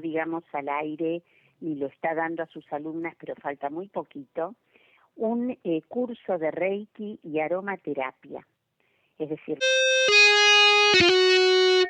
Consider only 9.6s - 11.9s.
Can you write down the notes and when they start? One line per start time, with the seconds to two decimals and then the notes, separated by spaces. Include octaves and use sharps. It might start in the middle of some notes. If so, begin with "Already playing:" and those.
Already playing: C5
10.08 G#4
10.94 F#4
11.01 F4
11.09 F#4